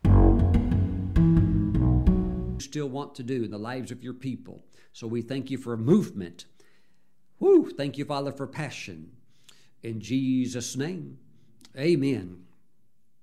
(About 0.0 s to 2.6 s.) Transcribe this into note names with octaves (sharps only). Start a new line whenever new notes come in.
F#1
F2
B3
F#2
E3
G#1
B1
F#3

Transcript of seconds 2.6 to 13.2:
still want to do in the lives of your people. So we thank you for a movement. Woo! Thank you, Father, for passion. In Jesus' name, amen